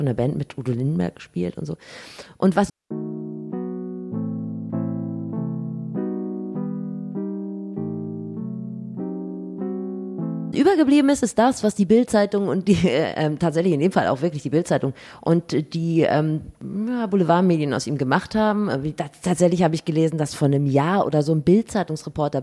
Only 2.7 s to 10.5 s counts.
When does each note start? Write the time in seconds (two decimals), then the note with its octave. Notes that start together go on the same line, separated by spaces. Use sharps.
2.91 D#3 A3 D#4 F#4
3.52 F#3 B3 F#4
4.12 A2 E3 A3 C4
4.73 A2 E3 A3 C4 E4
5.33 C3 E3 A3
5.95 G3 B3 D#4 F#4
6.54 D#3 G3 B3
7.15 G3 D#4 G4
7.76 A2 E3 A3 D#4 G4
8.37 C3 F#3 A3
8.97 F#3 C4 D#4 G4
9.58 G3 C4 F#4
10.18 E3 A3 C4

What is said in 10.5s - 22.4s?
übergeblieben ist, ist das, was die Bildzeitung und die äh, ähm, tatsächlich in dem Fall auch wirklich die Bildzeitung und die ähm, ja, Boulevardmedien aus ihm gemacht haben. Äh, tatsächlich habe ich gelesen, dass vor einem Jahr oder so ein Bildzeitungsreporter